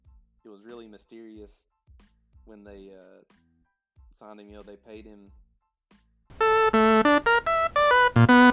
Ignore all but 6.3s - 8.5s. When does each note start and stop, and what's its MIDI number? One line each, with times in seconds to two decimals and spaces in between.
6.41 6.69 69
6.73 7.01 57
7.05 7.18 62
7.26 7.38 70
7.47 7.67 76
7.76 7.90 74
7.91 8.07 71
8.16 8.25 46
8.29 8.50 59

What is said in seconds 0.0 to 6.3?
it was really mysterious when they uh, signed him. You know, they paid him